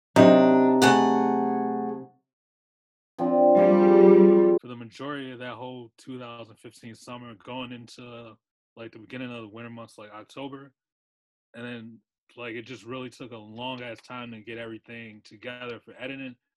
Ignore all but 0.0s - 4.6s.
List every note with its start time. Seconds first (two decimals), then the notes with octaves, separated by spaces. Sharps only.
0.16 C3 F#3 D4 D#4
0.82 A3 G#4 F#5
3.18 F3 C4 D4
3.57 G3 F4 G#4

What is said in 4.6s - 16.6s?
for the majority of that whole 2015 summer, going into like the beginning of the winter months, like October, and then like it just really took a long ass time to get everything together for editing.